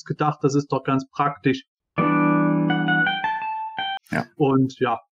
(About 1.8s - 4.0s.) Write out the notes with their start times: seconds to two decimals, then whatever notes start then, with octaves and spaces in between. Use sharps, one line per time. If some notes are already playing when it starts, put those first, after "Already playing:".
1.98 E3 G3 B3 D4 D5
2.70 F#5
2.88 F#5
3.07 G5
3.24 A5
3.42 A5
3.79 G5